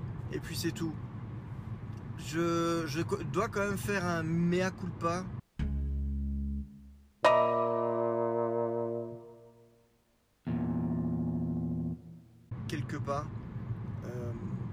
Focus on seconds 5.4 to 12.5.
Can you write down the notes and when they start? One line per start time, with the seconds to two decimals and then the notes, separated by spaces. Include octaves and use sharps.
5.59 C#2 G#3
7.24 A#2 D#5 E5 A#5 B5 D6
10.47 E2 A#2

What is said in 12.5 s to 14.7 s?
quelque part. Euh,